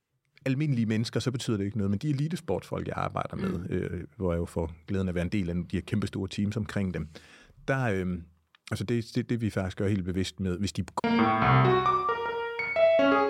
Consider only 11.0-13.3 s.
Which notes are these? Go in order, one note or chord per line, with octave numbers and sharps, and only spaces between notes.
A#3
A2
C2
F#4
D6
A#4
A#4
C#7
E5
C#4
G#4